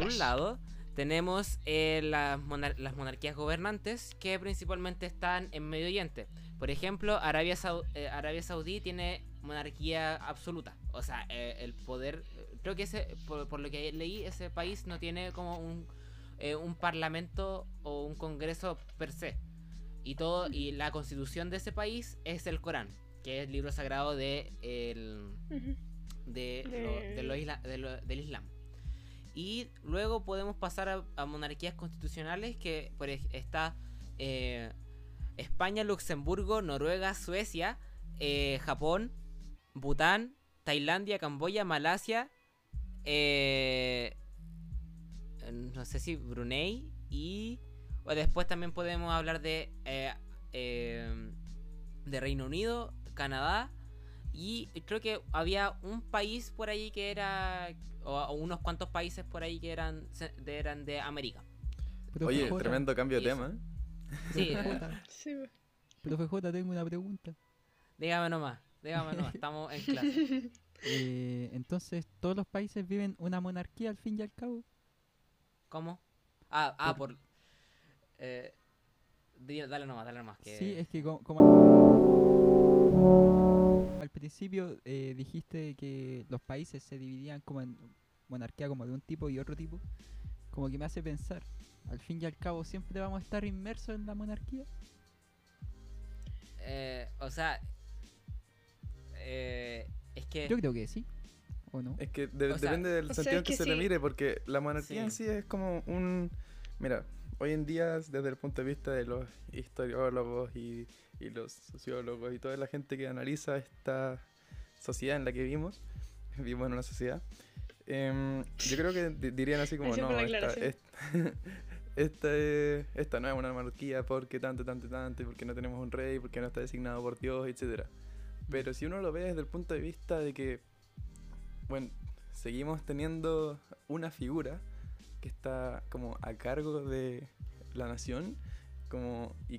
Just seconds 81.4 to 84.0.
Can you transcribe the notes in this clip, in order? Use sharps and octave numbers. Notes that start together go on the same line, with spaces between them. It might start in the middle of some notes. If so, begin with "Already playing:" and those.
Already playing: C3 F#3 A3 D4
D3 G3 C4 F#4
D2 D3 F#3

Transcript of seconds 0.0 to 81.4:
flash. un lado, tenemos las, monar- las monarquías gobernantes que principalmente están en Medio Oriente. Por ejemplo, Arabia Saudí tiene monarquía absoluta. O sea, eh, el poder. Creo que ese, por, por lo que leí, ese país no tiene como un, eh, un parlamento o un congreso per se. Y todo, y la constitución de ese país es el Corán, que es el libro sagrado de el, de, lo- de lo isla- de lo- del Islam. Y luego podemos pasar a, a monarquías constitucionales que por está eh, España, Luxemburgo, Noruega, Suecia, eh, Japón, Bután, Tailandia, Camboya, Malasia, eh, no sé si Brunei y o después también podemos hablar de eh, eh, de Reino Unido, Canadá y creo que había un país por ahí que era o, o unos cuantos países por ahí que eran de, eran de América. Profe Oye, tremendo cambio de tema. ¿eh? Sí, Profe eh, J, Sí, pues. profe J, tengo una pregunta. dígame nomás, dígame nomás, estamos en clase. Eh, entonces, ¿todos los países viven una monarquía al fin y al cabo? ¿Cómo? Ah, ah, Por- por eh, dale nomás, dale nomás que Sí, es que co- como,